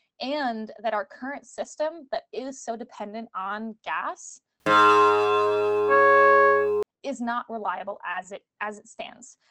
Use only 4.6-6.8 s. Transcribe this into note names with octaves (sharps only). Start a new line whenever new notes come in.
G#2
C#5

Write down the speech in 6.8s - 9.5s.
is not reliable as it as it stands.